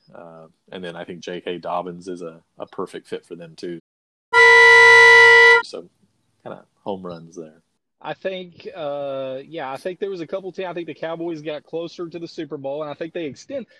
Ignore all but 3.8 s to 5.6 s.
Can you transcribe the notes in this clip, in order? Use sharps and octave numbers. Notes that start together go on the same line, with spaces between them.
A#4 B5